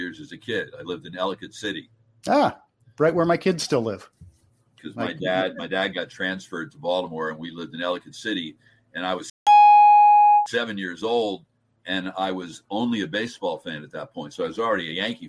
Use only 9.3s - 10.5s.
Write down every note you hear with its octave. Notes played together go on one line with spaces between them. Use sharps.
G#5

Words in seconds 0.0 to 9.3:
years as a kid. I lived in Ellicott City Ah, right where my kids still live. because my Like- dad my dad got transferred to Baltimore and we lived in Ellicott City and I was